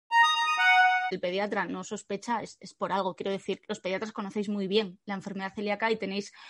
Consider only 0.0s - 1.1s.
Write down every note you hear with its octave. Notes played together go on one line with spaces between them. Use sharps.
A#5
D#6
A#5
D#6
F#5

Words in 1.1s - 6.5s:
el pediatra no sospecha es, por algo. Quiero decir, los pediatras conocéis muy bien la enfermedad celíaca y tenéis